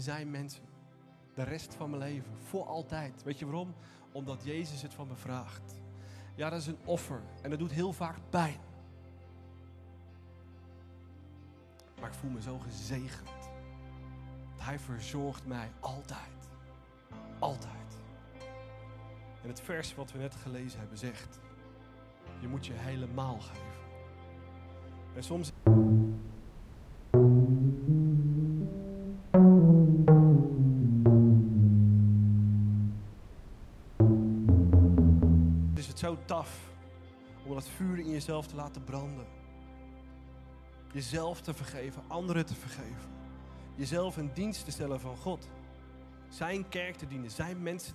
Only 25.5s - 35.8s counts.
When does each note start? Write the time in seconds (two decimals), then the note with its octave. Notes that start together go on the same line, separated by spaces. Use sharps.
25.67 A2
27.14 B2
27.39 C3
27.63 C#3
27.87 D#3
28.12 D3
28.37 D#3
28.61 G3
29.34 F#3
29.59 E3
29.83 D#3
30.08 D#3
30.32 C#3
30.57 C3
30.81 A#2
31.06 A#2
31.30 A2
31.55 G#2
34.00 A2
34.49 F2
34.73 F2
34.98 E2
35.23 E2